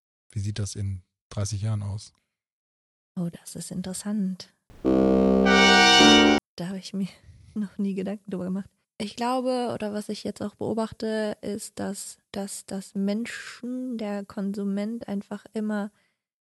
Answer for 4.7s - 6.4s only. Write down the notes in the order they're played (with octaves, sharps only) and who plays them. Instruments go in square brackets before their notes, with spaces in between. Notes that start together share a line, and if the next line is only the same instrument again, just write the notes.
[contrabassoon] C2
[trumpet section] G4 A#4 F#5
[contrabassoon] D2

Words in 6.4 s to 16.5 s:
Da habe ich mir noch nie Gedanken drüber gemacht. Ich glaube, oder was ich jetzt auch beobachte, ist, dass, dass das Menschen, der Konsument einfach immer